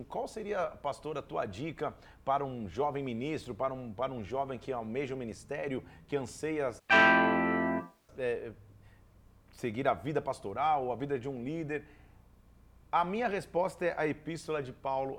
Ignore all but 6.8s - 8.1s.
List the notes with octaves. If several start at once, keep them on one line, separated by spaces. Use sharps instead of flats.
F2 A3 E4 G4 G5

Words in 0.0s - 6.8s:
qual seria, pastor, a tua dica para um jovem ministro, para um, para um jovem que almeja o ministério, que anseia